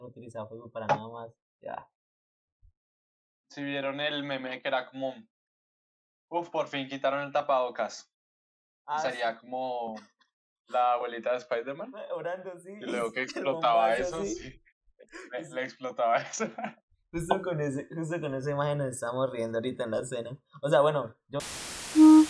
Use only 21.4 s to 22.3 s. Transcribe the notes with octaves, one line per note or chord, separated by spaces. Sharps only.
D#4